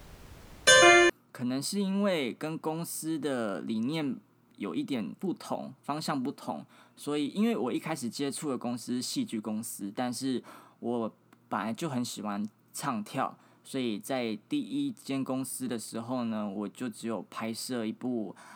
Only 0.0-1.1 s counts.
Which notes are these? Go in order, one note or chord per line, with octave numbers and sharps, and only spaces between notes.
C5 D5
F4